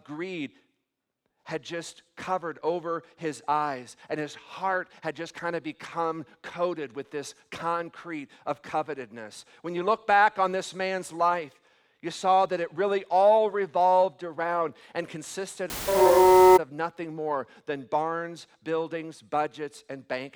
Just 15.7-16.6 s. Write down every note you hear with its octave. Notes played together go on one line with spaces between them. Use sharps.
G3
F#3
F3
F#3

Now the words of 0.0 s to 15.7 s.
greed had just covered over his eyes, and his heart had just kind of become coated with this concrete of covetousness. When you look back on this man's life, you saw that it really all revolved around and consisted